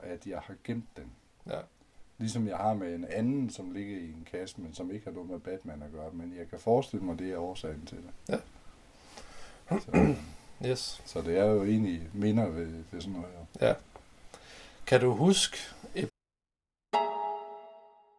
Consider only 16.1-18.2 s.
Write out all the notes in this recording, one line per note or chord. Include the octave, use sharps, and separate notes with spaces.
G#4 E5 A#5